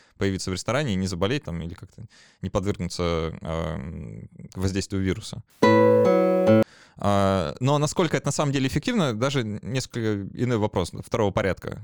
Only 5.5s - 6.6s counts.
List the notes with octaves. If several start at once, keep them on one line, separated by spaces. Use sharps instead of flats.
A2 B4
F#3
A2